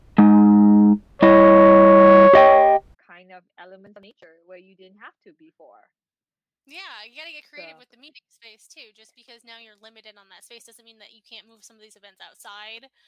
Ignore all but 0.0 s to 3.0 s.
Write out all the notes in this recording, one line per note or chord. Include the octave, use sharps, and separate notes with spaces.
G#3 D#4
G3 E4 C#5 D#5
G4 D#5 G5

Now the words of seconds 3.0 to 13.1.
kind of elements of nature where you didn't have to before Yeah, you got to get creative So- with the meeting space too. Just because now you're limited on that space doesn't mean that you can't move some of these events outside